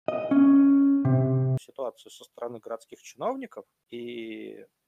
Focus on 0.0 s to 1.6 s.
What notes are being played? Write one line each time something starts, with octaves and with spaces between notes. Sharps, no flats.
D#5
C#4
C3